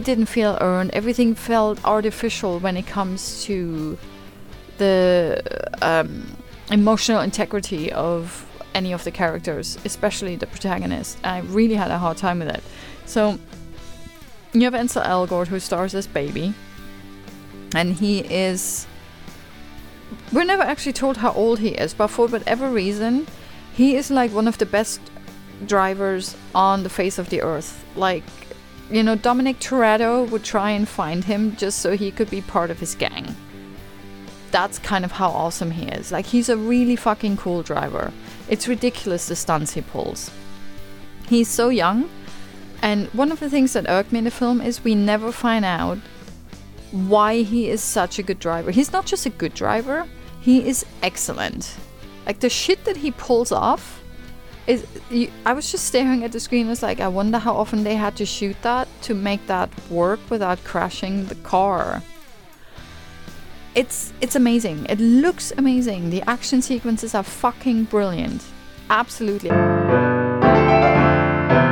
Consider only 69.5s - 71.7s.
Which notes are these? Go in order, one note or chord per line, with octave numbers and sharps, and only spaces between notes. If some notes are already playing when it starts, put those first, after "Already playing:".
Already playing: G2 D3 F3 A3 A4
B2 B3 D4
D2 D3 F3 A3 C4 G4
A4
E5 G5
D5 F5
F2 D3 A3 C4
C3 E3 B3